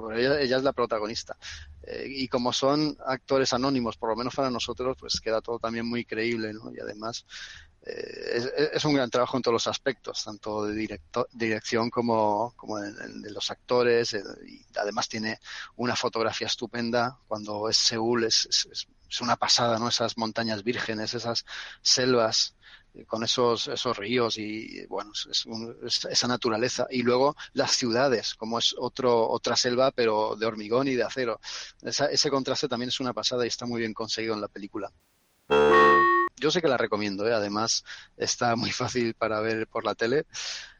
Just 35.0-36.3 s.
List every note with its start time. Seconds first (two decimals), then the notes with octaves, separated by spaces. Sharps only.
35.51 D2
35.69 F4 C#6 A#6